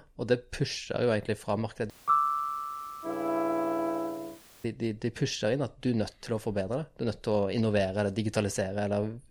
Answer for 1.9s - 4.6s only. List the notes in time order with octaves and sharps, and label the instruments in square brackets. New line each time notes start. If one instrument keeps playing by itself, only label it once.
[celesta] D6 E6
[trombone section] G2 C#3 E4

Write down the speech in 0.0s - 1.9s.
Og det pusher jo egentlig fra markedet.